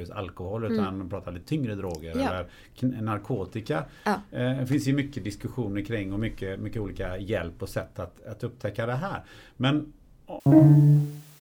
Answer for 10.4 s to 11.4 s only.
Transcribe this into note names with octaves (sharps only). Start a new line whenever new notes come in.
C#3
D#4
D3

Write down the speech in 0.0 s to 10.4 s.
just alkohol utan mm. man pratar lite tyngre droger ja. eller narkotika. Ja. Eh, det finns ju mycket diskussioner kring och mycket, mycket olika hjälp och sätt att, att upptäcka det här. Men